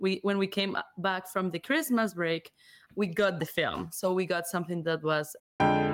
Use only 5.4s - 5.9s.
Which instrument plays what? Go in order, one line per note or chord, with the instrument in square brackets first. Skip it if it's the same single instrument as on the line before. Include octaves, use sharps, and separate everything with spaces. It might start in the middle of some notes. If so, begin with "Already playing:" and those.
[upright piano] F2 D3 G#3 G5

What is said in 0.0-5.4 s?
we, when we came back from the Christmas break, we got the film. So we got something that was